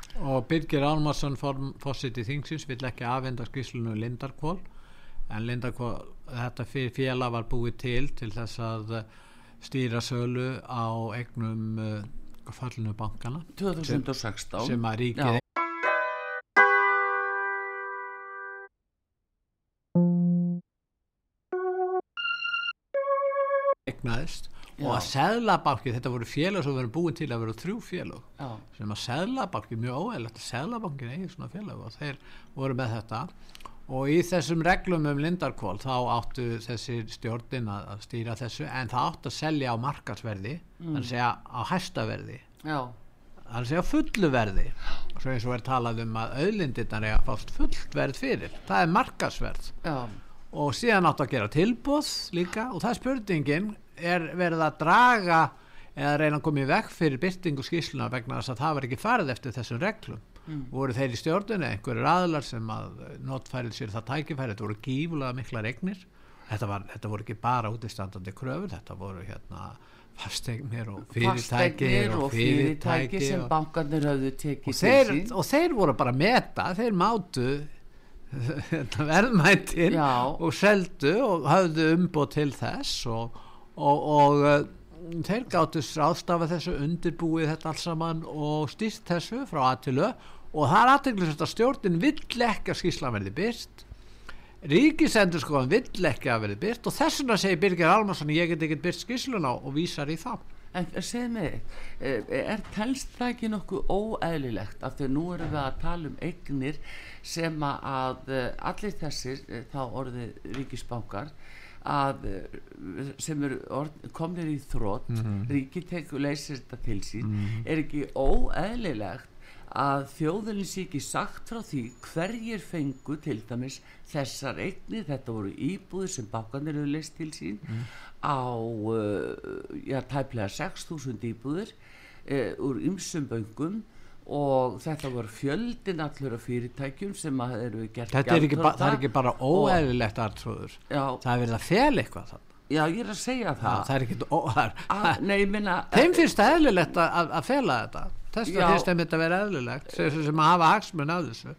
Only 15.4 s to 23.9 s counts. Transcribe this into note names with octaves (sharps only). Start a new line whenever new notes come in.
E4 C#6
B4 D5 D#5 G5
G4 B4 C#6
F3
F#4
F6
C#5